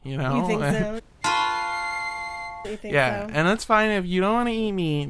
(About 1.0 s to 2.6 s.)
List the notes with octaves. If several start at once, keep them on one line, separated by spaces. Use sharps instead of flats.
F4 B4 A5 C#6 C7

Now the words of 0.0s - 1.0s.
You know. You think so?